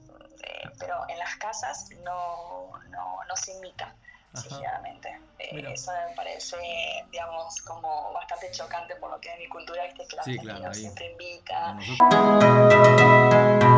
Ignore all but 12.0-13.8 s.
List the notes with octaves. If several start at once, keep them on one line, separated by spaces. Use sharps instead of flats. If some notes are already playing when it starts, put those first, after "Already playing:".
Already playing: B3 E4
G#3 G#4
B2 D#5
B2 E5
D#5
B3 E5
G#3
B2